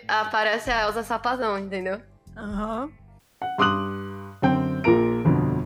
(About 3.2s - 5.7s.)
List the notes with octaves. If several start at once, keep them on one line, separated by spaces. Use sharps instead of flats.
F#5
G2 C6 D6 D#6 F#6 F#7
F#2 D3 C4 G5
A#1 A#2 F3 A#4 A#5 D7
G1 F2 B2 D3